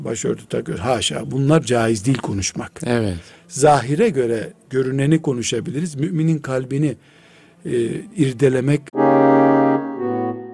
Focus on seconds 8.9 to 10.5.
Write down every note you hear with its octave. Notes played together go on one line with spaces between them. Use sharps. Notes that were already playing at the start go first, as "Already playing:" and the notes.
C#3 A#3 C#4 D#4 G4 G#4
A2 B3 F#4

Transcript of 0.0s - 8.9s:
başörtü takıyorsun. Haşa bunlar caiz değil konuşmak. evet. Zahire göre görüneni konuşabiliriz. Müminin kalbini e, irdelemek,